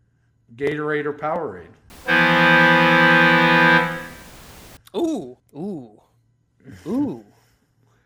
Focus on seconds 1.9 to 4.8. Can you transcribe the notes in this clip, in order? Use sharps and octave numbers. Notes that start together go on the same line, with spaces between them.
E3 F3 B3 E4 C5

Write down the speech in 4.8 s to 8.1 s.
Ooh. Ooh. Ooh.